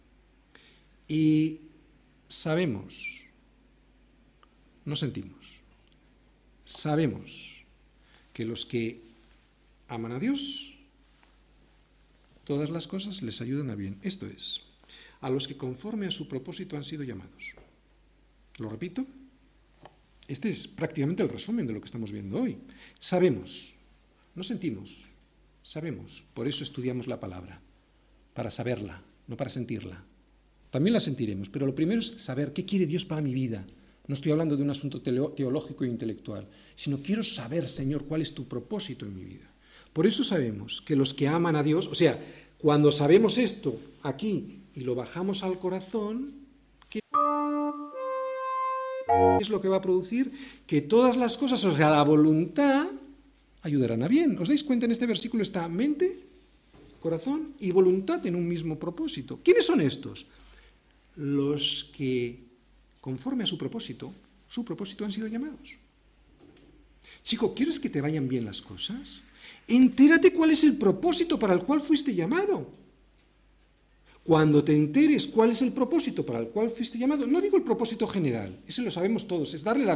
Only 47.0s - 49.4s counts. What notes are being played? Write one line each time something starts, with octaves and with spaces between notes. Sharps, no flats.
D4 D6 D#6
C5
F#2 A#4 F5 G#5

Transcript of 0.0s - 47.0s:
Y sabemos, no sentimos, sabemos que los que aman a Dios, todas las cosas les ayudan a bien. Esto es, a los que conforme a su propósito han sido llamados. ¿Lo repito? Este es prácticamente el resumen de lo que estamos viendo hoy. Sabemos, no sentimos, sabemos, por eso estudiamos la palabra, para saberla, no para sentirla. También la sentiremos, pero lo primero es saber qué quiere Dios para mi vida. No estoy hablando de un asunto teológico e intelectual, sino quiero saber, Señor, cuál es tu propósito en mi vida. Por eso sabemos que los que aman a Dios, o sea, cuando sabemos esto aquí y lo bajamos al corazón, ¿Qué